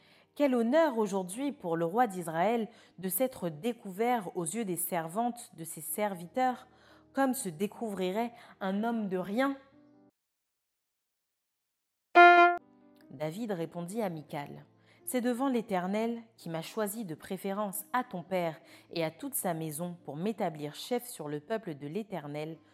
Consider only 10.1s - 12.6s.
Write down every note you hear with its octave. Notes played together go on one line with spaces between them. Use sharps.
F4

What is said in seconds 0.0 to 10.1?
Quel honneur aujourd'hui pour le roi d'Israël de s'être découvert aux yeux des servantes de ses serviteurs, comme se découvrirait un homme de rien?